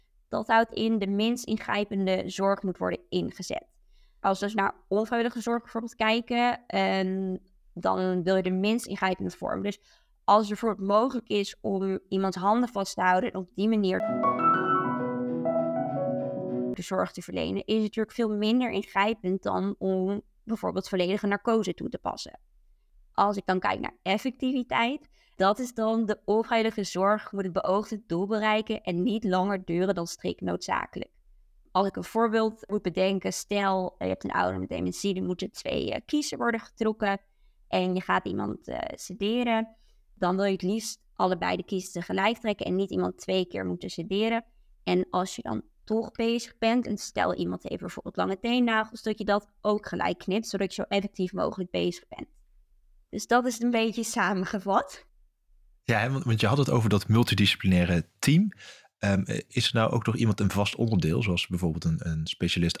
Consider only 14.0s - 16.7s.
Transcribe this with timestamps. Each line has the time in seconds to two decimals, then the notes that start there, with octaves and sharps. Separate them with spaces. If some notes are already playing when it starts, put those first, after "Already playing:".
Already playing: G#3 E5
14.08 B2
14.23 B3 C#6
14.38 E3 E6
14.54 F#3 F#6
14.64 E6
14.69 C#3
14.74 C#6
14.84 B2 B5
14.99 B3 B4
15.15 B3
15.30 E3
15.45 B3 E5
15.55 E5
15.61 E3
15.76 C#3 F#5
15.86 E5
15.91 C#3
15.96 C#5
16.06 B2
16.21 B3
16.37 F#3
16.52 B2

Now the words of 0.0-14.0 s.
Dat houdt in de minst ingrijpende zorg moet worden ingezet. Als we dus naar onvrijwillige zorg bijvoorbeeld kijken, en dan wil je de minst ingrijpende vorm. Dus als het bijvoorbeeld mogelijk is om iemands handen vast te houden en op die manier